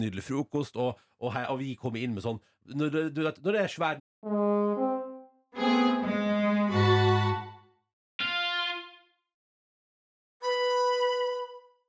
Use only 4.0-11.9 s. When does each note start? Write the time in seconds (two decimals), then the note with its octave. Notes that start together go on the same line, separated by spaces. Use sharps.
4.25 G#3
4.77 C4
5.56 A3 B3 C4 G#4
6.02 G#3
6.71 G#2 F#4 F#5 A5 B5
8.21 F4
10.42 B4 B5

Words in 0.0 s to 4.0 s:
nydelig frokost. Og, og, hei, og vi kommer inn med sånn Når det, når det er svær